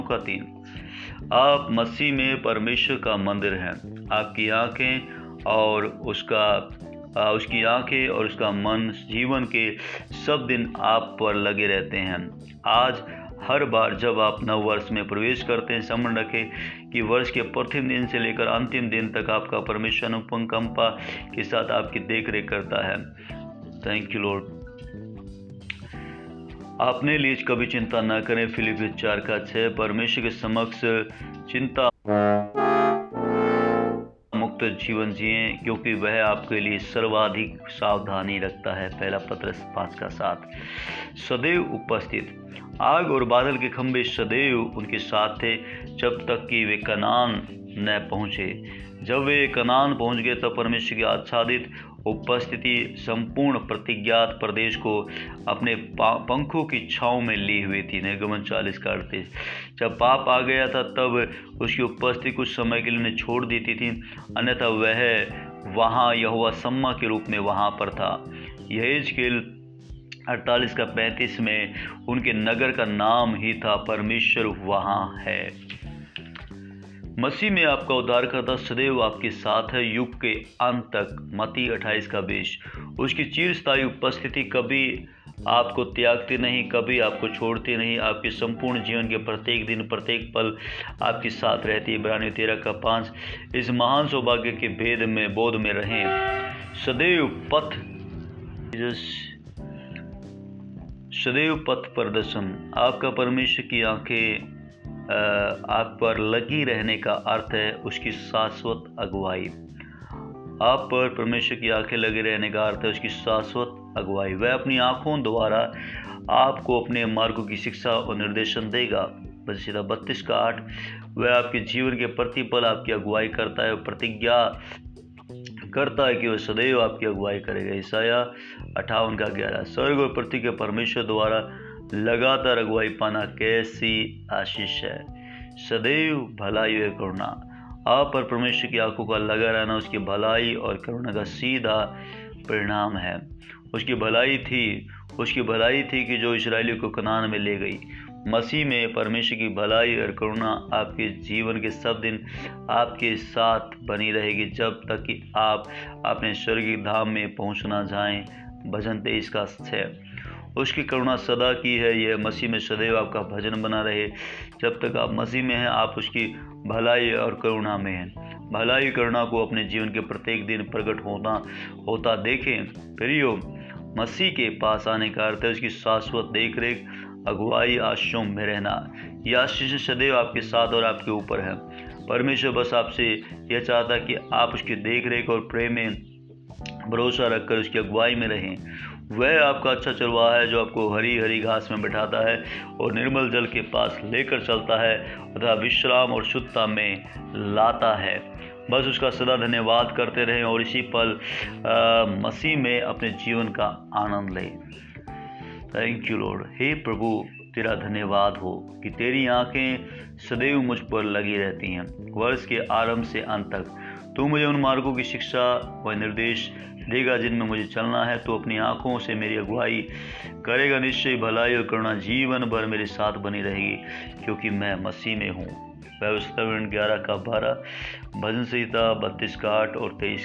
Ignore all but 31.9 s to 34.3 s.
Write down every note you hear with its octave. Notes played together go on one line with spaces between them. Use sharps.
G#2
C#3 A3 F4 G4 G#4
A#1 A#2 C4 A4